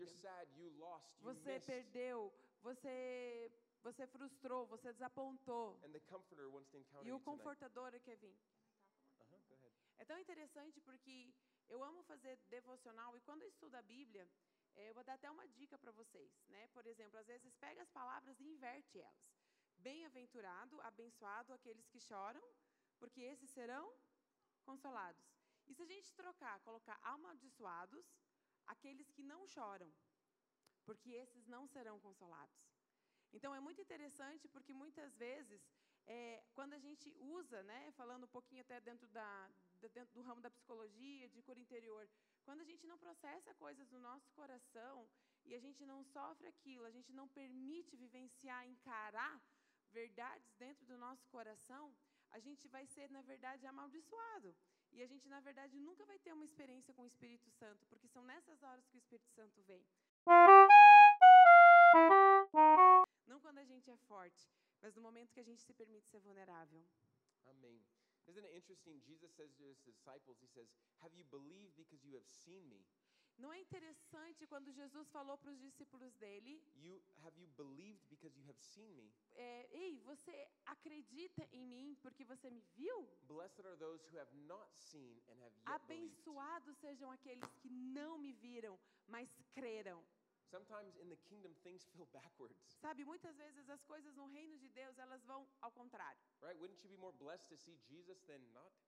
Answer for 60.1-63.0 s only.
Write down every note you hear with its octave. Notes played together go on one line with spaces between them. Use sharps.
F4
G4
G#5
F#5
F5
E4
G4
D#4
F#4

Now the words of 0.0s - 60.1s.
You're sad, you lost, you Você missed, perdeu, você você frustrou, você desapontou. and the Comforter wants to encounter E you o confortador quer vir. Go ahead. É tão interessante porque eu amo fazer devocional e quando eu estudo a Bíblia, eh, eu vou dar até uma dica para vocês, né? Por exemplo, às vezes pega as palavras e inverte elas. Bem-aventurado, abençoado aqueles que choram, porque esses serão consolados. E se a gente trocar, colocar amaldiçoados, aqueles que não choram, porque esses não serão consolados. Então é muito interessante porque muitas vezes, é, quando a gente usa, né, falando um pouquinho até dentro, da, da- dentro do ramo da psicologia, de cura interior, quando a gente não processa coisas no nosso coração e a gente não sofre aquilo, a gente não permite vivenciar, encarar verdades dentro do nosso coração, a gente vai ser, na verdade, amaldiçoado. E a gente, na verdade, nunca vai ter uma experiência com o Espírito Santo, porque são nessas horas que o Espírito Santo vem.